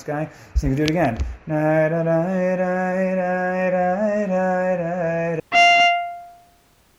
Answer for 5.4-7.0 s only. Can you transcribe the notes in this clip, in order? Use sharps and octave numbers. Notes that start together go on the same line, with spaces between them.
F5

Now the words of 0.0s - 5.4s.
guy, so you can do it again.